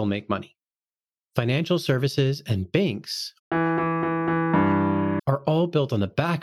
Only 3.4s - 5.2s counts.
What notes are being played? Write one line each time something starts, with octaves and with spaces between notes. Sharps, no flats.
E3
E3
E3
E3
G2